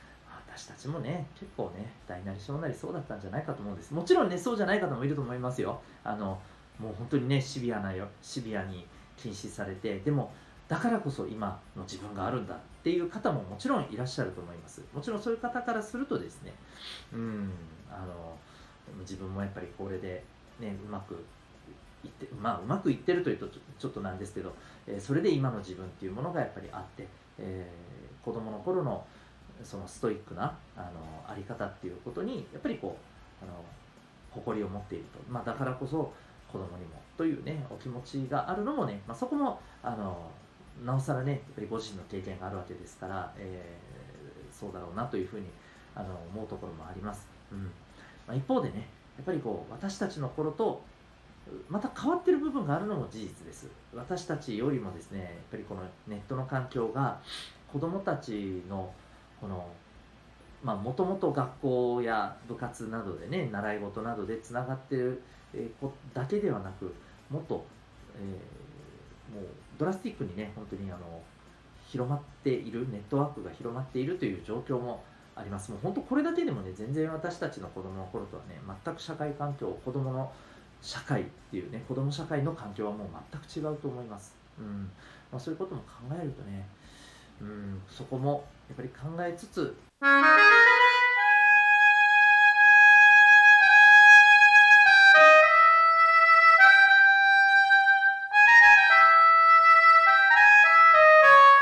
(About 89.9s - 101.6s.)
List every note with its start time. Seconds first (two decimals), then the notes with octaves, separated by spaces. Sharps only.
90.03 C#4
90.22 D#4
90.37 G#4
90.51 A#4
90.66 B4
90.80 B4
91.18 G#5
92.53 G#5
93.61 G5
93.69 G#5
94.86 G5
95.14 D#5
95.43 E5
96.59 G5
96.88 G5
98.32 G#5
98.47 A#5
98.62 G#5
98.77 G5
98.91 E5
100.07 G5
100.30 A#5
100.36 G#5
100.64 E5
100.94 D#5
101.22 C#5